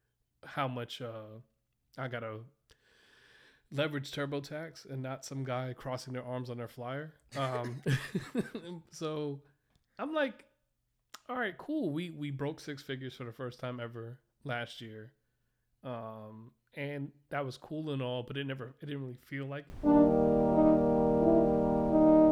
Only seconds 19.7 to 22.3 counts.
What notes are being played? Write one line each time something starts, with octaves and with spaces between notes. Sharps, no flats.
D#3 G3 A#3 D4
D#4
E4
D#4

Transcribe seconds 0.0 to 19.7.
how much uh, I gotta leverage TurboTax and not some guy crossing their arms on their flyer. Um, so I'm like, all right, cool. We we broke six figures for the first time ever last year, um, and that was cool and all, but it never it didn't really feel like